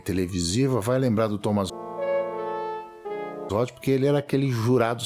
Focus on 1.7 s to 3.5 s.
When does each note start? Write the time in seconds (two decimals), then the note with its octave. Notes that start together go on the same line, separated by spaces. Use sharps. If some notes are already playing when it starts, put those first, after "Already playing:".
Already playing: A#2 F3 A3
1.97 C#5
2.33 A4
3.05 D3 F3 G#3 G#4